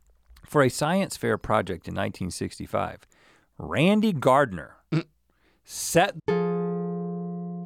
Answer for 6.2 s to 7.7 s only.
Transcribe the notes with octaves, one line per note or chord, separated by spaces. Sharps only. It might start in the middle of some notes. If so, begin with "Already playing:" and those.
F3 G#4 A4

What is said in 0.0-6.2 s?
For a science fair project in 1965, Randy Gardner set